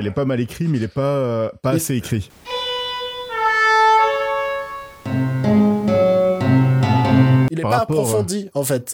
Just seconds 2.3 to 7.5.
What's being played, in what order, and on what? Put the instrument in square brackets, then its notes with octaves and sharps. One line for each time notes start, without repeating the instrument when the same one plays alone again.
[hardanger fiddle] B4
[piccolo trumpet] A4
C#5
[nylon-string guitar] C3
G#3
F#3
C3
B2
C3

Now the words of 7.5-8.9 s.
Il est Par pas rapport, euh, approfondi, en fait.